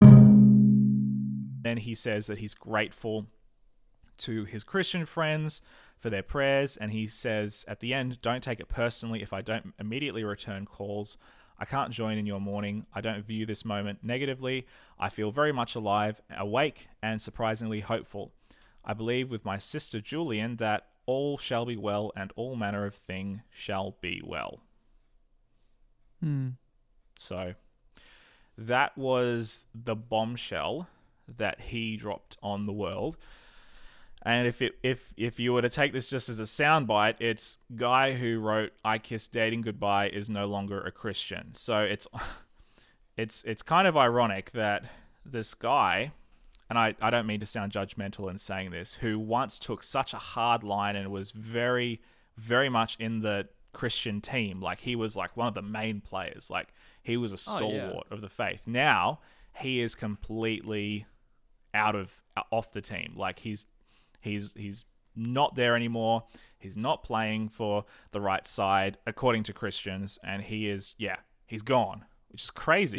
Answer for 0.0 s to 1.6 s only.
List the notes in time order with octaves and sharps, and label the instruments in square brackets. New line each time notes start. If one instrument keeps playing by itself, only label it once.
[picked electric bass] C3 G#3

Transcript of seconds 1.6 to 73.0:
then he says that he's grateful to his Christian friends for their prayers. And he says at the end, don't take it personally if I don't immediately return calls. I can't join in your mourning. I don't view this moment negatively. I feel very much alive, awake, and surprisingly hopeful. I believe with my sister Julian that all shall be well and all manner of thing shall be well. Hmm. So that was the bombshell that he dropped on the world. And if it, if if you were to take this just as a soundbite, it's guy who wrote "I Kiss Dating Goodbye" is no longer a Christian. So it's it's it's kind of ironic that this guy, and I, I don't mean to sound judgmental in saying this, who once took such a hard line and was very, very much in the Christian team. Like he was like one of the main players. Like he was a Oh, yeah. stalwart of the faith. Now he is completely out of off the team. Like he's he's he's not there anymore. He's not playing for the right side according to Christians, and he is yeah he's gone, which is crazy.